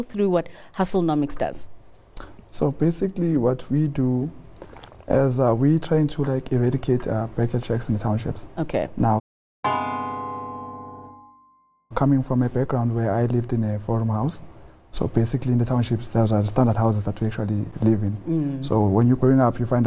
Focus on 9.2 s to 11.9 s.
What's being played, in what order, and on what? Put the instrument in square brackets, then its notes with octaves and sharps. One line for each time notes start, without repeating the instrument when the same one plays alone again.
[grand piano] G1 C3 F7 [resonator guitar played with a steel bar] G#3 B3 [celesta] G#5 [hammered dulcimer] C6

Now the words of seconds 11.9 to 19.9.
coming from a background where I lived in a forum house, so basically in the townships, those are standard houses that we actually live in. Mm. So when you're growing up, you find